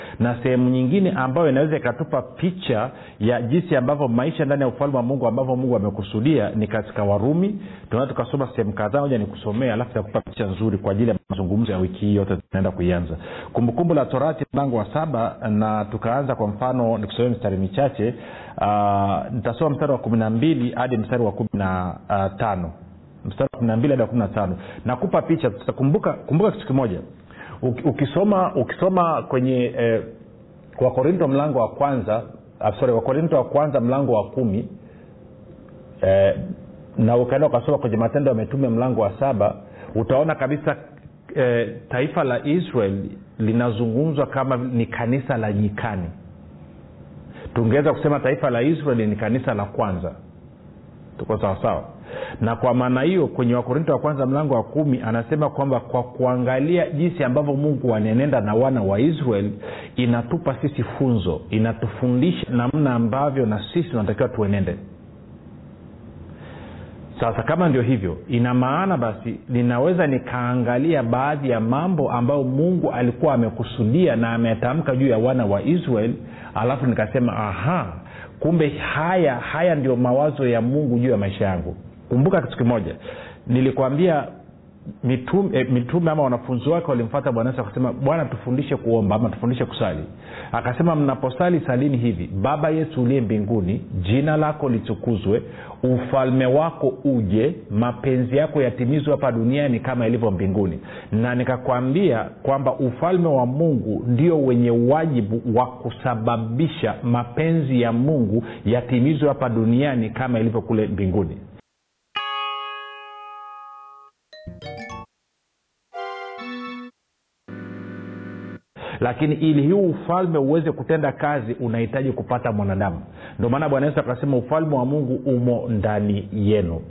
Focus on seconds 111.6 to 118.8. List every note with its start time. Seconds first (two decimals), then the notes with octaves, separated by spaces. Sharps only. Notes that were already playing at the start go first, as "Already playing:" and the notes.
112.16 G#4 C#5
114.33 D#5
114.46 E2 A2 F3
114.62 F#2 C3 D#3 A#4 D5 F#5
114.78 A3 A#3 G5 A6 C#7
114.90 A1 F2 A2 A5 C#6
115.93 G4 B4 F5 C6
116.37 B3 C#6 E6 A6
117.48 G#2 F3 F#3 B3 D4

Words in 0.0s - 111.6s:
Na sehemu nyingine ambayo inaweza ikatupa picha ya jinsi ambavyo maisha ndani ya ufalme wa mungu ambavyo mungu amekusudia ni katika warumi. Tunaa tukasoma sehemu kadhaa moja nikusomea alafu takupa picha nzuri kwa ajili ya mazungumzo ya wiki hii yote tunaenda kuianza. Kumbukumbu la torati mlango wa saba na tukaanza kwa mfano nikusomea mstari michache chache uh, nitasoma mstari wa kumi na mbili hadi mstari wa kumi na uh, tano. Mstari wa kumi na mbili hadi wa kumi na tano. Nakupa picha. Kumbuka kumbuka kitu kimoja. Ukisoma ukisoma kwenye eh, wakorinto mlango wa kwanza uh, sorry wakorinto wa kwanza mlango wa kumi eh, na ukaenda ukasoma kwenye matendo ya mitume mlango wa saba utaona kabisa eh, taifa la israel linazungumzwa kama ni kanisa la nyikani tungeweza kusema taifa la israeli ni kanisa la kwanza. Tuko sawasawa na kwa maana hiyo kwenye wakorinto wa kwanza mlango wa kumi anasema kwamba kwa kuangalia jinsi ambavyo mungu anenenda na wana wa israel inatupa sisi funzo inatufundisha namna ambavyo na sisi tunatakiwa tuenende. Sasa kama ndio hivyo ina maana basi ninaweza nikaangalia baadhi ya mambo ambayo mungu alikuwa amekusudia na ametamka juu ya wana wa israel alafu nikasema aha kumbe haya haya ndio mawazo ya mungu juu ya maisha yangu. Kumbuka kitu kimoja nilikwambia mitume, eh, mitume ama wanafunzi wake walimfata bwana yesu akasema bwana tufundishe kuomba ama tufundishe kusali. Akasema mnaposali salini hivi baba yesu uliye mbinguni jina lako litukuzwe ufalme wako uje mapenzi yako yatimizwe hapa duniani kama ilivyo mbinguni. Na nikakwambia kwamba ufalme wa mungu ndio wenye wajibu wa kusababisha mapenzi ya mungu yatimizwe hapa duniani kama ilivyo kule mbinguni